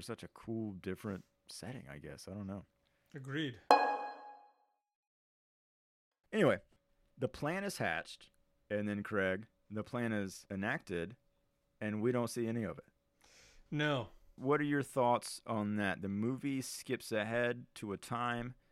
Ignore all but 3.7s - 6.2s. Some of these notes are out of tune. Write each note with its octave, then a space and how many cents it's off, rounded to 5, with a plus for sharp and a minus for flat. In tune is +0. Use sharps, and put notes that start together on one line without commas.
G#5 -5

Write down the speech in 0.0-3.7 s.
such a cool, different setting, I guess. I don't know. Agreed.